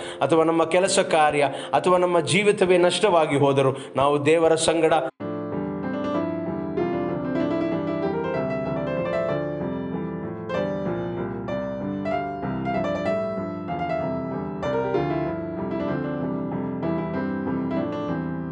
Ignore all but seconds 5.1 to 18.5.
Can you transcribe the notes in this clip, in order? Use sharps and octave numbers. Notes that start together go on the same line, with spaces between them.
A2 F3 D4
E2 D3 G3
A2 G3 C4
D4
D4
G2 F3 E4
E2 D3 G3
F2 C3 E3 G3 F4
D4
D2 C3 F3 D4
C4
E4
A2 F3 D4
E4
E4
G2 E3 G3 D4
E4
F2 E3 G3 G4
A#4
C5
D2 C3 G3 E5
E5
D2 C3 E3 G3 E5
D5
C5
A2 F3 C5
D5
E5
D2 D3 F3 D5
F2 C3 G3
F2 E3 G3
A2 F3
C5
E2 D3 G3 D5
C2 A#2 F3
C2 A#2 G3
C2 C3 G3 D5
G2 D3 G3
E5
D2 D3 G3 F5
C2 C3 E3 G3
F5
G2 F3 E5
D5
D5
A2 G3 E5
G2 F3
E2 D3 F3 F5
F5
E5
F2 C3 E3 G3
E2 D3 G3
C2 C3 G3 D5
A#4
G4
D2 D3 F3 F4
E4
G2 D3 F3
F2 C3 G3
E4
D4
D2 D3 F3 C4
D4
F2 C3 E3 G3
F2 C3 G3
E2 E3 G3 E4
E4
G2 E3 G3 C4
F2 C3 E3 G3
E4
A2 F3 D4
D4
E2 E3 G3 C4